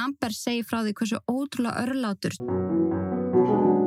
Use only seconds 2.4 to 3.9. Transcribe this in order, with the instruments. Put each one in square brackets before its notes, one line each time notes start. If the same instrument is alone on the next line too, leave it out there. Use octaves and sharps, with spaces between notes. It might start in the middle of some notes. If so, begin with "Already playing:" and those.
Already playing: [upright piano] B2
[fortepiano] F#2
E3
F#2
B3
[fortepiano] B2 [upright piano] F#3
[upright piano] G#3
[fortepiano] D4
[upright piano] F#3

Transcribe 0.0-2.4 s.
Amber segi frá því hversu ótrúlega örlátur